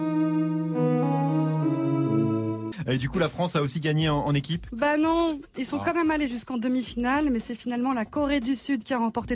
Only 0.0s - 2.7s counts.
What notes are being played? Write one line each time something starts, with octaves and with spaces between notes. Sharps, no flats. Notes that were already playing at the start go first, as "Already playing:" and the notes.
Already playing: E3 D#4
D#3 B3
C#4
D#4
C#3 E4
A2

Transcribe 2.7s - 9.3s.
Et du coup, la France a aussi gagné en, en équipe. Bah non, ils sont Ah. quand même allés jusqu'en demi-finale, mais c'est finalement la Corée du Sud qui a remporté